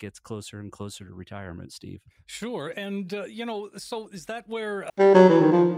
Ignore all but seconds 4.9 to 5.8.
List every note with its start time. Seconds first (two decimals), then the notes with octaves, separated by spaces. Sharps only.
4.99 G3
5.14 F#3
5.29 E3
5.40 D#3
5.52 F3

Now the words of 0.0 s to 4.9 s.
gets closer and closer to retirement, Steve. Sure, and uh, you know, so is that where